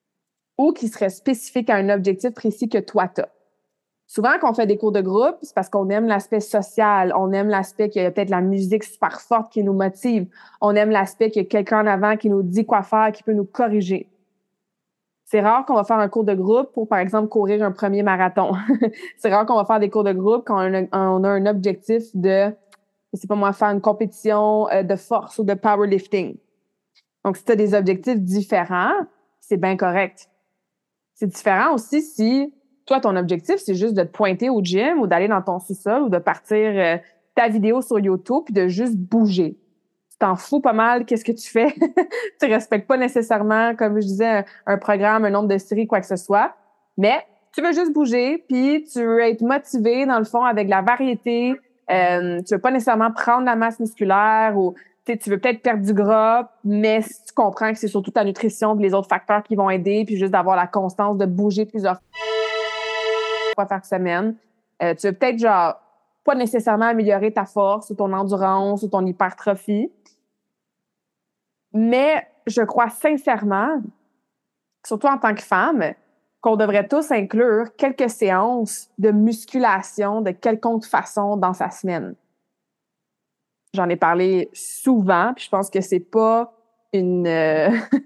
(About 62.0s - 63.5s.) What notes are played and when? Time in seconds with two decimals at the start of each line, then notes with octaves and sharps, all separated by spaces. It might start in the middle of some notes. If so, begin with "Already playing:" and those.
62.12 A4 E5 B5